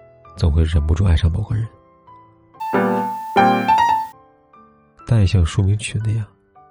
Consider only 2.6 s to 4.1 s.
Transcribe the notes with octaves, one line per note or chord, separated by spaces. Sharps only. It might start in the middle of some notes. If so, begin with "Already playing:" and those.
Already playing: A5
A#2 G3 B3
A#2 G3 C4 G5
A5
A#5
A5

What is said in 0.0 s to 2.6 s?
总会忍不住爱上某个人，